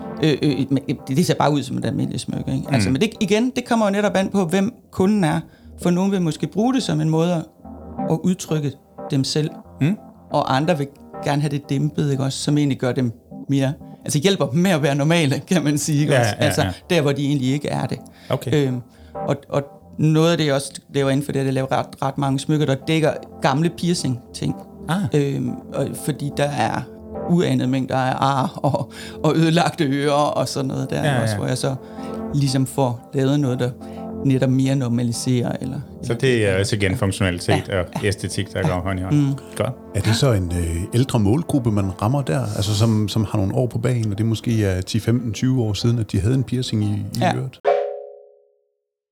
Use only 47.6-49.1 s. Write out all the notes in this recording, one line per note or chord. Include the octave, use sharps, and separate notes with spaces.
G#4 B4 C#5 D5 F5 F#5